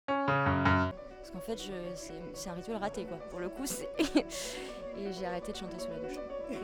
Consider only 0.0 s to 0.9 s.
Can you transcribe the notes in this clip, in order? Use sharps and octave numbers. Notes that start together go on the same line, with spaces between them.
C#4
C#3
F#2
F#2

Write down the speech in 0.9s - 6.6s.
parce qu'en fait, c'est un rituel raté quoi. Pour le coup, c'est. Et j'ai arrêté de chanter sous la douche.